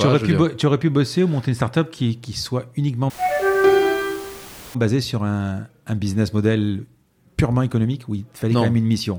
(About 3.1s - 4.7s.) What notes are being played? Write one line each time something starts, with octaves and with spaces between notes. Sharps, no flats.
F#5
D5
G4
G4
F#4 G4
E4